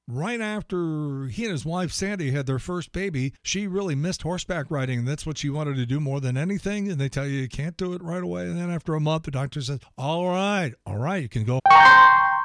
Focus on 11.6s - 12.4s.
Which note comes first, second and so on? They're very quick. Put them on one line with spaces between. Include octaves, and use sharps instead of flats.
G5 C#6 A#5 G6 C6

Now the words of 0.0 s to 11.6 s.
Right after he and his wife Sandy had their first baby, she really missed horseback riding. That's what she wanted to do more than anything. And they tell you you can't do it right away. And then after a month, the doctor says, All right, all right, you can go